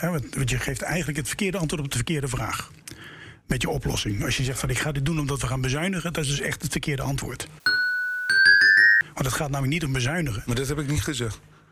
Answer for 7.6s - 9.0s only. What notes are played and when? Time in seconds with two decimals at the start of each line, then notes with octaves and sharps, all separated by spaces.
7.66 F#6
8.30 G6
8.46 G#6
8.61 A6
8.77 A#6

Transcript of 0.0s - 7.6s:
Want je geeft eigenlijk het verkeerde antwoord op de verkeerde vraag. Met je oplossing. Als je zegt van ik ga dit doen omdat we gaan bezuinigen, dat is dus echt het verkeerde antwoord.